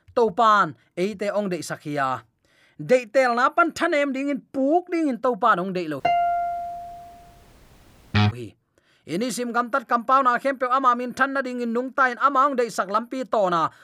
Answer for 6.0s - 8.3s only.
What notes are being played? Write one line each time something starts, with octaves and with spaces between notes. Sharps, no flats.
F5
G#2